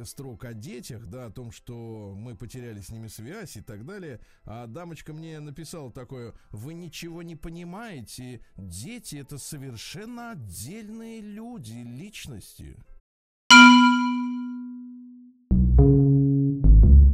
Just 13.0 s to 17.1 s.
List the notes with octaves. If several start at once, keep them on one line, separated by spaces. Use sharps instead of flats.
B3 B5 F6 D7
B1
C#3
G#1
C#2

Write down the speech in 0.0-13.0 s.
строк о детях, да, о том, что мы потеряли с ними связь и так далее, а дамочка мне написала такое, вы ничего не понимаете, дети это совершенно отдельные люди, личности.